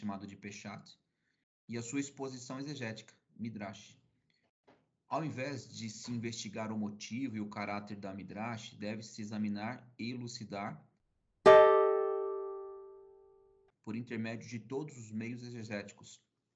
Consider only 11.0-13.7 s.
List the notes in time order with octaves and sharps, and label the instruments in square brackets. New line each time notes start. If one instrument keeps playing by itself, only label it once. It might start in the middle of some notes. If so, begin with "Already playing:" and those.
[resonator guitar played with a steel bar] G4 A4 D#5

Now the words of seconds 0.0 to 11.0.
chamado de Peshat, e a sua exposição exegética, Midrash. Ao invés de se investigar o motivo e o caráter da Midrash, deve-se examinar e elucidar,